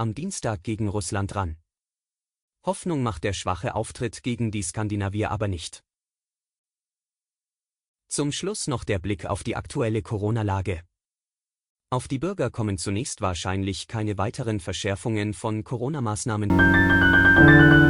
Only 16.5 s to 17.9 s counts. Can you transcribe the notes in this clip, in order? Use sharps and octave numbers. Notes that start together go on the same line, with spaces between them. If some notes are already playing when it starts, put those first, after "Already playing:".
Already playing: F#2 E3
G6
A6
G6
F#6
G6
G6
E2 D3 G6
A6
F#6
F#6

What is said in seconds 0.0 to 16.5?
am Dienstag gegen Russland ran. Hoffnung macht der schwache Auftritt gegen die Skandinavier aber nicht. Zum Schluss noch der Blick auf die aktuelle Corona-Lage. Auf die Bürger kommen zunächst wahrscheinlich keine weiteren Verschärfungen von Corona-Maßnahmen